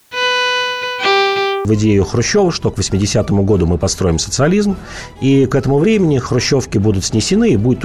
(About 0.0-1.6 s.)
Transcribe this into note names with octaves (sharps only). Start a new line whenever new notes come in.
B4
G4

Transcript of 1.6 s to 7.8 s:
в идею Хрущева, что к 80-му году мы построим социализм, и к этому времени хрущевки будут снесены, и будет